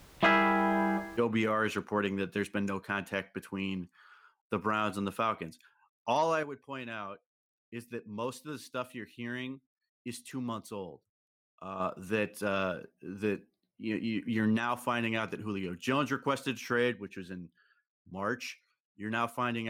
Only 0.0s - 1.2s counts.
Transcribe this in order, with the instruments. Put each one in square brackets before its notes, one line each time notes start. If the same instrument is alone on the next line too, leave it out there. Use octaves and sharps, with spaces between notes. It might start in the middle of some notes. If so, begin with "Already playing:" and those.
[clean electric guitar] G3 E4 G4 G#4 A#4 E5